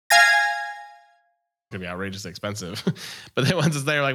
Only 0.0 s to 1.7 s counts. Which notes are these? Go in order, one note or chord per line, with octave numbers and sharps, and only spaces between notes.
F5 G#5 G#6 A#6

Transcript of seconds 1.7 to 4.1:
gonna be outrageously expensive. but then once it's there, like,